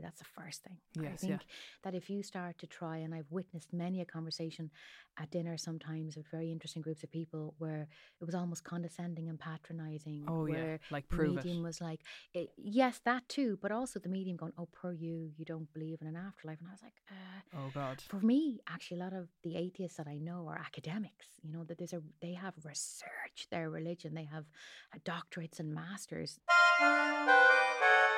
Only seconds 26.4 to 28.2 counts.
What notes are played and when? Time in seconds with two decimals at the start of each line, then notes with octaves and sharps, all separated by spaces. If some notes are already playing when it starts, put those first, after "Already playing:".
26.49 D#5 F5 C6
26.80 D4 F5
27.27 B4 C5 G5
27.49 D#5 D6
27.81 A4 C#5 D#5 F#5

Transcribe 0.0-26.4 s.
That's the first thing. I Yes, yeah. that if you start to try, and I've witnessed many a conversation at dinner sometimes with very interesting groups of people where it was almost condescending and patronising. oh yeah like the prove medium it was like, eh, yes, that too, but also the medium going, oh, per you, you don't believe in an afterlife. And I was like, uh, oh god for me, actually, a lot of the atheists that I know are academics. You know that there's a they have researched their religion, they have uh, doctorates and masters.